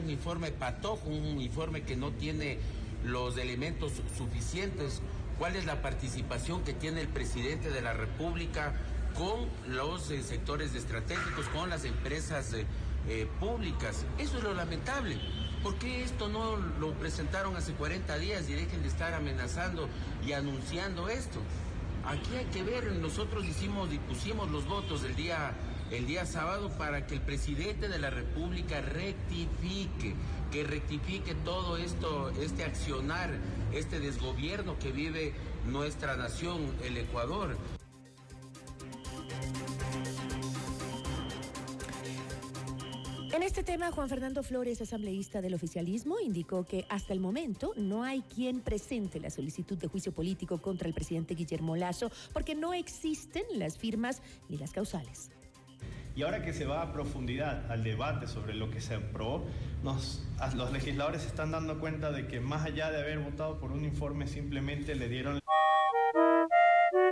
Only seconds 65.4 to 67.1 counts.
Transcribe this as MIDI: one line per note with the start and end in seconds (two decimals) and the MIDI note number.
65.48 65.90 75
65.48 65.90 79
65.48 65.90 85
65.92 66.09 70
65.92 66.09 79
66.13 66.43 64
66.13 66.43 70
66.13 66.43 75
66.49 66.88 75
66.49 66.88 77
66.92 67.08 66
66.92 67.08 74